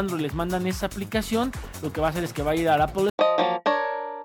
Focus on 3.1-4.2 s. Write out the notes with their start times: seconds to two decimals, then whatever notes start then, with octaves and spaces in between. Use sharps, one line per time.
3.19 F3 D#5
3.38 F3 F#3 A#3
3.66 D4 A#4 C#5